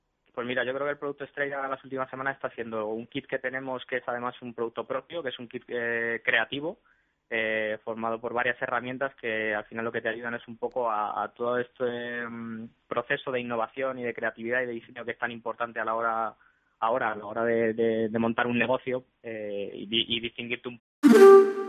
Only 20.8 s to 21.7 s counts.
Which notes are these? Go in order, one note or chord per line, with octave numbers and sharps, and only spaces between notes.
D4
A#3
A4
G4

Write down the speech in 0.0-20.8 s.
Pues mira, yo creo que el producto estrella las últimas semanas está siendo un kit que tenemos que es además un producto propio, que es un kit eh, creativo, eh, formado por varias herramientas que al final lo que te ayudan es un poco a, a todo este um, proceso de innovación y de creatividad y de diseño que es tan importante a la hora ahora a la hora de, de, de montar un negocio eh, y, y, distinguirte un